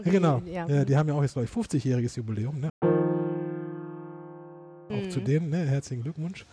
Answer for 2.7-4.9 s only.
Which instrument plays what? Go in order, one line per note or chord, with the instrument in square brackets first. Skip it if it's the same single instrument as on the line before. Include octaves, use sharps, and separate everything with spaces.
[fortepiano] D#3 F3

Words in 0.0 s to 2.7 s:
Die, genau. Ja. ja. die haben ja auch jetzt, glaube ich, 50-jähriges Jubiläum, ne?